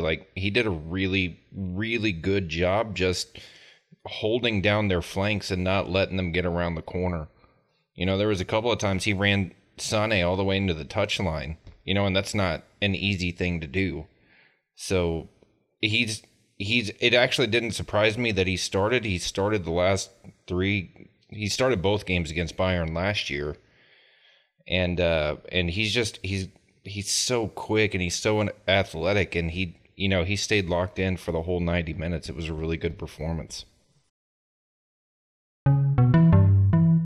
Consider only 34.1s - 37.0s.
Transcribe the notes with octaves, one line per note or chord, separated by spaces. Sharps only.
C#3
B2
E3
G2
E3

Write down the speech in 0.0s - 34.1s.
Like he did a really, really good job just holding down their flanks and not letting them get around the corner. You know, there was a couple of times he ran Sane all the way into the touch line, you know, and that's not an easy thing to do. So he's he's it actually didn't surprise me that he started. He started the last three he started both games against Bayern last year and uh and he's just he's he's so quick and he's so athletic and he you know he stayed locked in for the whole 90 minutes it was a really good performance